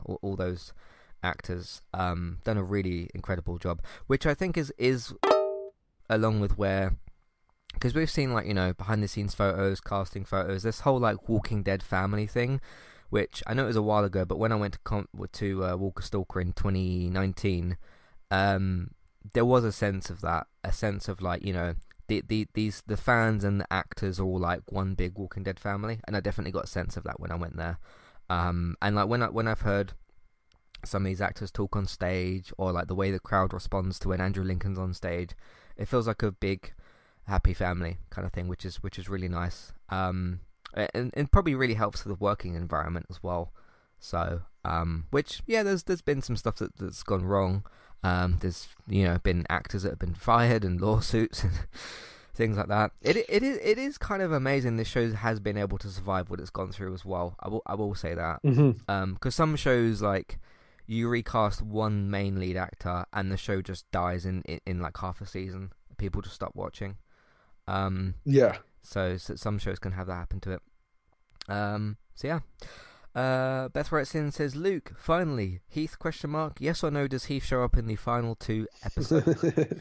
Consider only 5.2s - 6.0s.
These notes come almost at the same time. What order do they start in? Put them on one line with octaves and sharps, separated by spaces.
G4 A4 D#5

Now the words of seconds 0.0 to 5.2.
all, all those actors, um, done a really incredible job. Which I think is is